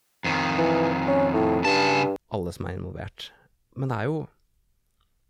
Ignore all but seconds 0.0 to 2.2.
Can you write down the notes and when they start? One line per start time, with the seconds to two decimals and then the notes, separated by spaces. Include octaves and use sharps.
0.24 F2 D#3
0.58 E3
1.08 C#4
1.34 A2
1.65 G2 C#3 A5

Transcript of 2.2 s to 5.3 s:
alle som er involvert. Men det er jo